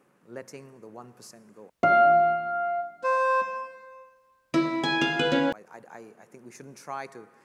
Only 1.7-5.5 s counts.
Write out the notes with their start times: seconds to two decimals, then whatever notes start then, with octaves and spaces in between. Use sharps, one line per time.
1.83 F5
3.04 C5
4.54 E4
4.84 G#5
5.01 F5
5.19 B4
5.32 C#4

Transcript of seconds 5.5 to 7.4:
I, I, I think we shouldn't try to